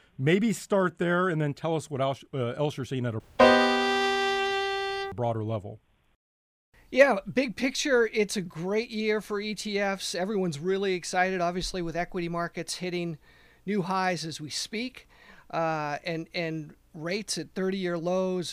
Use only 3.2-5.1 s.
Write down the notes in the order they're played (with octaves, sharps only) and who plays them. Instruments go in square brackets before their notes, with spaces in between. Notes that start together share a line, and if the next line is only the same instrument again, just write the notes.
[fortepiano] B3 C5 D#5 [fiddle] G4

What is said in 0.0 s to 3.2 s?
maybe start there and then tell us what else, uh, else you're seeing at a